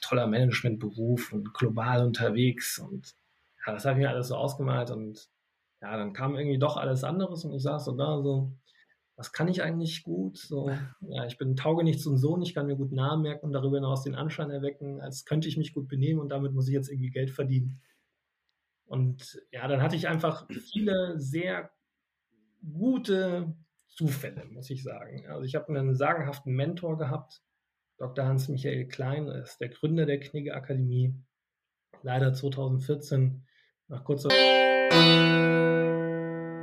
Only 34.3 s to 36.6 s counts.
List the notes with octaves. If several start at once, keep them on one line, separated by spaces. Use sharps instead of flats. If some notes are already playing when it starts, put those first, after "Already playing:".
Already playing: G3 C4
E3 B3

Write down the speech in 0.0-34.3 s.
toller Managementberuf und global unterwegs und ja, das habe ich mir alles so ausgemalt und ja, dann kam irgendwie doch alles anderes und ich saß so da so, was kann ich eigentlich gut? So, ja, ich bin taugenichts und Sohn, ich kann mir gut Namen merken und darüber hinaus den Anschein erwecken, als könnte ich mich gut benehmen und damit muss ich jetzt irgendwie Geld verdienen. Und ja, dann hatte ich einfach viele sehr gute Zufälle, muss ich sagen. Also ich habe einen sagenhaften Mentor gehabt, Dr. Hans-Michael Klein, ist der Gründer der Knigge Akademie, leider 2014 nach kurzer